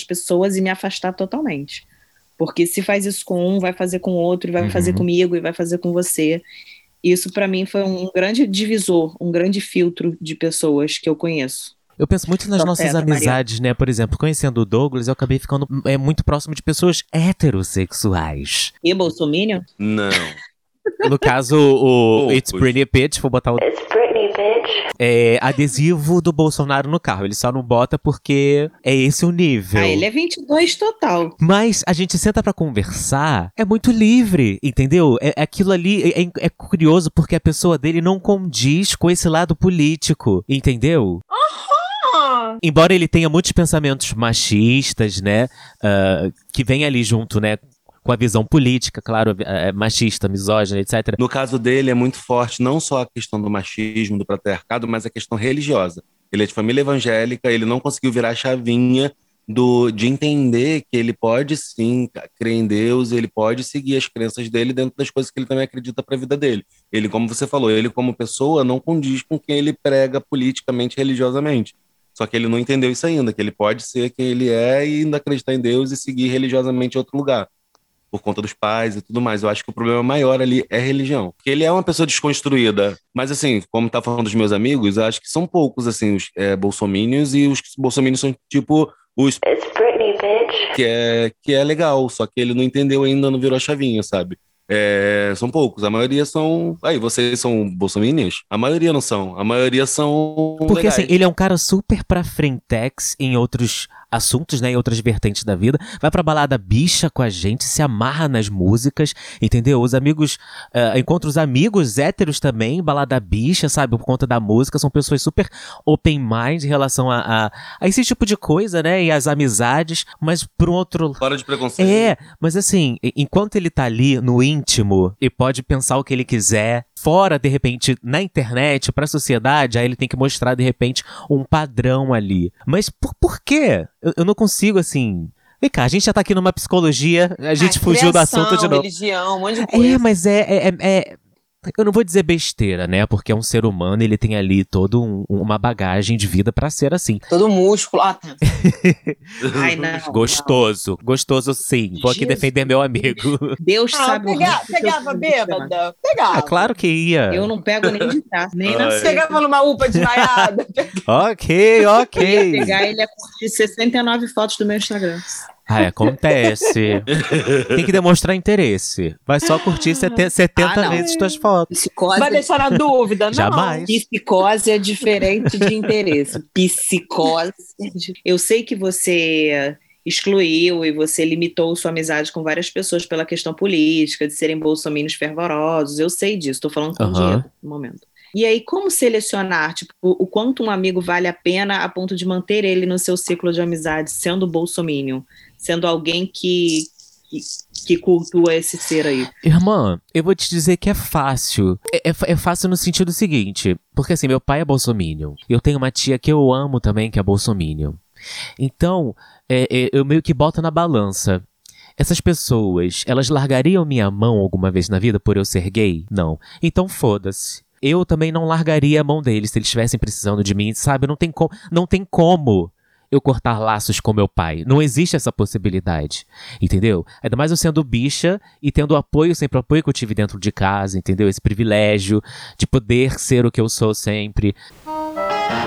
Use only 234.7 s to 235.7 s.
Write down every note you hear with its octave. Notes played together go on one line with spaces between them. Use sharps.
D#4
G3 E5
G#4
A3 A#3 F4 A#4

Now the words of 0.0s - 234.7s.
pessoas e me afastar totalmente. Porque se faz isso com um, vai fazer com outro, e vai Uhum. fazer comigo e vai fazer com você. Isso pra mim foi um grande divisor, um grande filtro de pessoas que eu conheço. Eu penso muito nas nossas certo, Maria. amizades, né? Por exemplo, conhecendo o Douglas, eu acabei ficando é, muito próximo de pessoas heterossexuais. E Bolsominion? Não. No caso, o Poucos. It's Pretty Bitch, vou botar o é, adesivo do Bolsonaro no carro. Ele só não bota porque é esse o nível. Ah, ele é 22 total. Mas a gente senta pra conversar, é muito livre, entendeu? É, aquilo ali é, é- é curioso porque a pessoa dele não condiz com esse lado político, entendeu? Embora ele tenha muitos pensamentos machistas, né? ah, que vem ali junto, né? Com a visão política, claro, eh, machista, misógina, etc. No caso dele, é muito forte não só a questão do machismo, do patriarcado, mas a questão religiosa. Ele é de família evangélica, ele não conseguiu virar a chavinha do, de entender que ele pode sim crer em Deus, ele pode seguir as crenças dele dentro das coisas que ele também acredita para a vida dele. Ele, como você falou, ele como pessoa não condiz com quem ele prega politicamente, religiosamente. Só que ele não entendeu isso ainda, que ele pode ser quem ele é e ainda acreditar em Deus e seguir religiosamente outro lugar por conta dos pais e tudo mais. Eu acho que o problema maior ali é religião. Porque ele é uma pessoa desconstruída. Mas, assim, como tá falando dos meus amigos, eu acho que são poucos, assim, os é, bolsomínios, e os bolsomínios são, tipo, os que é, que é legal, só que ele não entendeu ainda, não virou a chavinha, sabe? É, são poucos, a maioria são. Aí, vocês são bolsominions? A maioria não são, a maioria são. Porque legais. assim, ele é um cara super pra frentex em outros assuntos, né, em outras vertentes da vida. Vai pra balada bicha com a gente, se amarra nas músicas, entendeu? Os amigos, eh, encontra os amigos héteros também, balada bicha, sabe, por conta da música, são pessoas super open mind em relação a, a, a esse tipo de coisa, né, e as amizades, mas por um outro Fora de preconceito. é, mas assim, enquanto ele tá ali no íntimo e pode pensar o que ele quiser, fora, de repente, na internet, pra sociedade, aí ele tem que mostrar, de repente, um padrão ali. Mas por, por quê? Eu, eu não consigo, assim. Vem cá, a gente já tá aqui numa psicologia, a gente Ah, fugiu do criação, assunto de novo. religião, um monte de coisa. É, mas é, é, é- é- Eu não vou dizer besteira, né? Porque é um ser humano, ele tem ali toda um- uma bagagem de vida pra ser assim. Todo músculo. Ah, tá. Ai, não. Gostoso, gostoso sim. Vou aqui Jesus. defender meu amigo. Deus Ah, sabe pega- pegava bêbada. Pegava. Ah, claro que ia. Eu não pego nem de taça, nem na. Pegava numa upa desmaiada. Ok, Eu ia ok. pegar ele a curtir 69 fotos do meu Instagram. Ai, acontece. Tem que demonstrar interesse. Vai só curtir 70, 70 Ah, não. vezes tuas fotos. Psicose, Vai deixar na dúvida? Não. Jamais. psicose é diferente de interesse. Psicose. é Eu sei que você excluiu e você limitou sua amizade com várias pessoas pela questão política, de serem bolsominions fervorosos. Eu sei disso, tô falando com o Aham. Diego no momento. E aí, como selecionar, tipo, o quanto um amigo vale a pena a ponto de manter ele no seu ciclo de amizade, sendo bolsominion, sendo alguém que, que, que cultua esse ser aí? Irmã, eu vou te dizer que é fácil. É, é- é fácil no sentido seguinte. Porque assim, meu pai é bolsominion. Eu tenho uma tia que eu amo também, que é bolsominion. Então, é, é, eu meio que boto na balança. Essas pessoas, elas largariam minha mão alguma vez na vida por eu ser gay? Não. Então foda-se. Eu também não largaria a mão deles se eles estivessem precisando de mim, sabe? Não tem, não tem como eu cortar laços com meu pai. Não existe essa possibilidade. Entendeu? Ainda mais eu sendo bicha e tendo apoio, sempre o apoio que eu tive dentro de casa, entendeu? Esse privilégio de poder ser o que eu sou sempre